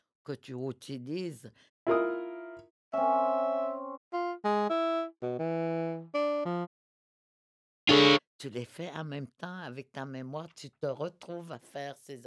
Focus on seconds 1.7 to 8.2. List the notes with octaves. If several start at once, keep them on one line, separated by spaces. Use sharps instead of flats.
E4 F4 A#4 D#6
C4 C#4 E5
F4
G#3
E4
B2
E3
D4
F3
D4 F4 G#4 A4 C#5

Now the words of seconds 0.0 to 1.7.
que tu utilises,